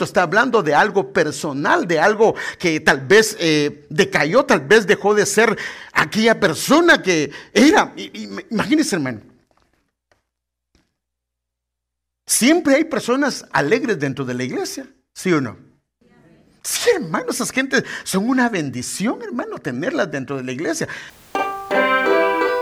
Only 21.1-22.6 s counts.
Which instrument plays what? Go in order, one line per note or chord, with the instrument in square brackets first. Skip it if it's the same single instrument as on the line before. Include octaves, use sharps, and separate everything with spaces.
[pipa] G4
[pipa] G3 [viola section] C4
[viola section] E4 G4 [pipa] B4
[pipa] B4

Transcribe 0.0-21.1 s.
Está hablando de algo personal, de algo que tal vez eh, decayó, tal vez dejó de ser aquella persona que era. Imagínense, hermano. Siempre hay personas alegres dentro de la iglesia, ¿sí o no? Sí, hermano, esas gentes son una bendición, hermano, tenerlas dentro de la iglesia.